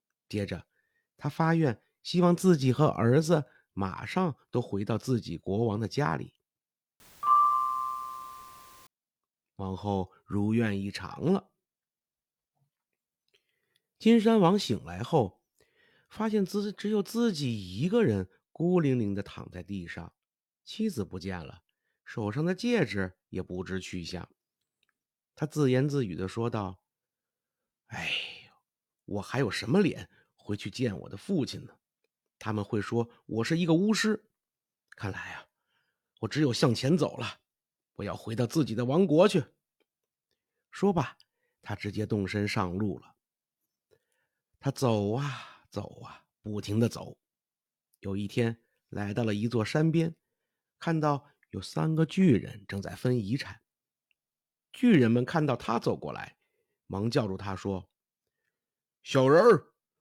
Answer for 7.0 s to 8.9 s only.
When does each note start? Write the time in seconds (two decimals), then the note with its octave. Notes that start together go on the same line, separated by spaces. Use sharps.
7.23 C6 D6